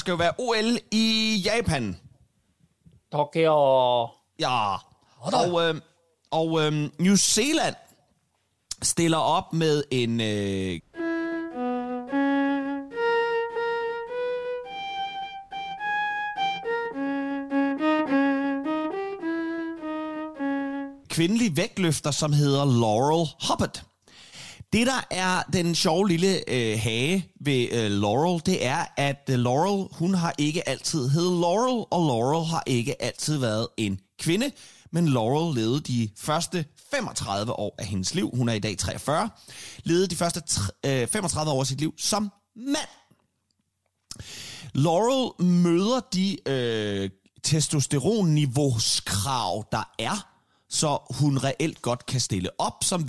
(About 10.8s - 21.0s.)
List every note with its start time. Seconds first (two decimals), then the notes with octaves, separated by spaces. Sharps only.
10.97 E4
11.53 B3
12.09 C#4
12.95 A#4
13.53 A#4
14.10 B4
14.67 G5
15.52 G5
15.80 G#5
16.37 G5
16.66 A#4
16.94 C#4
17.51 C#4
17.80 D#4
18.09 C#4
18.65 D#4
18.93 G4
19.22 E4
19.79 D#4
20.37 C#4